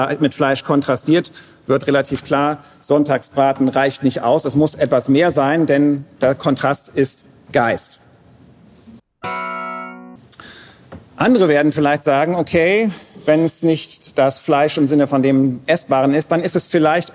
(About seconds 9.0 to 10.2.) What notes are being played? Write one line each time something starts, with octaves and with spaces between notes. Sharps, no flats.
F#3 B3 E5 F6 C#7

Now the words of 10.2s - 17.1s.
Andere werden vielleicht sagen, okay, wenn es nicht das Fleisch im Sinne von dem Essbaren ist, dann ist es vielleicht